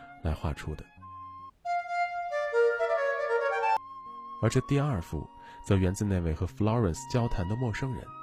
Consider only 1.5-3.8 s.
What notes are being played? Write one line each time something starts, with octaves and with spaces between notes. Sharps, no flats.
F5
F5
D5
A#4
E5
D5
C#5
D5
A#4
C#5
G5
A5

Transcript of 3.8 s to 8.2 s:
而这第二幅 则源自那位和 Florence 交谈的陌生人